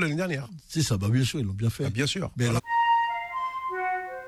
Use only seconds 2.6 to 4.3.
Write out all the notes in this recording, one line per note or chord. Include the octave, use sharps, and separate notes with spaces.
A#5
F5
C6
F#4
C5